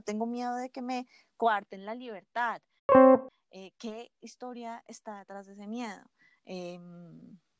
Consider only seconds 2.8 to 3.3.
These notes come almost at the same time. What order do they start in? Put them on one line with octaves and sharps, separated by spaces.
C#5 C5 C4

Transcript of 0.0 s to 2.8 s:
Tengo miedo de que me coarten la libertad.